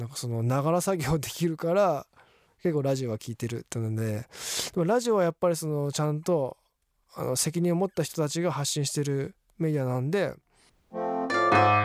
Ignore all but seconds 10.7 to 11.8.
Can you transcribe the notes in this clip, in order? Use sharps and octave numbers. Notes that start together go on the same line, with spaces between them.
F3 A3 C4
A2 F3 D5 F5
G#2 D5 E5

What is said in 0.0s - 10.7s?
なんかそのながら作業できるから結構ラジオは聞いてるってので。でもラジオはやっぱりそのちゃんとあの責任を持った人たちが発信してるメディアなんで、